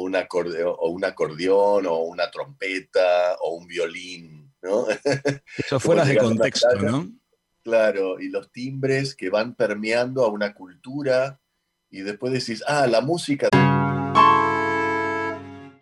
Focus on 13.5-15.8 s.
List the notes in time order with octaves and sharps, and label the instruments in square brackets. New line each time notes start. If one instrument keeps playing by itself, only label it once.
[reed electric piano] G2 F#4 [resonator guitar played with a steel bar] C#3
[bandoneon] E4 A4 [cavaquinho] A5 C6 C#6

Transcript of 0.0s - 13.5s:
un acordeón, o un acordeón, o una trompeta, o un violín, ¿no? Eso fuera de contexto, ¿no? Claro, y los timbres que van permeando a una cultura y después decís, ah, la música